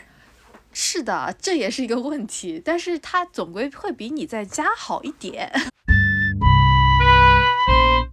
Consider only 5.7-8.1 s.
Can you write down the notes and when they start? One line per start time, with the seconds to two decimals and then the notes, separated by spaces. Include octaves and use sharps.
5.88 D2 G2 A6
6.41 C2 G2 B5
7.00 B4
7.68 A#1 B3 C5